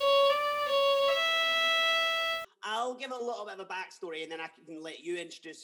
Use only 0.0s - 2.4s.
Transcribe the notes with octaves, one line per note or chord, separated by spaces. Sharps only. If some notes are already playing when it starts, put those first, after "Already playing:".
Already playing: C#5
D5
C#5
E5